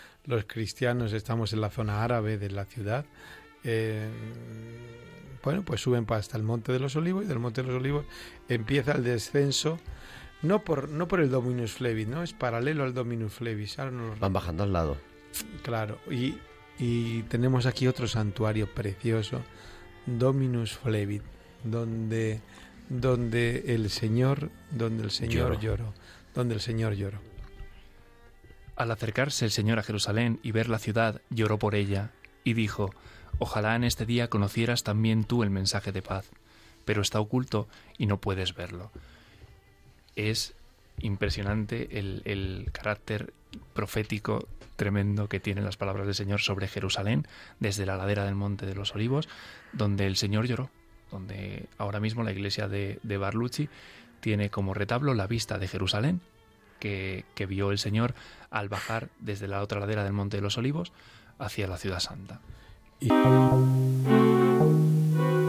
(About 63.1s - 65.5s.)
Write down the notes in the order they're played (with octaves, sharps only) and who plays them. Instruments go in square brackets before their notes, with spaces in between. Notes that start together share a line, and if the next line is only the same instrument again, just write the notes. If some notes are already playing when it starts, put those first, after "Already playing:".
Already playing: [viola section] C4 D#4 G4
[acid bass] C3
C3
[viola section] A3 C4 F#4 A4
[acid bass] D#3
[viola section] C4 F#4 B4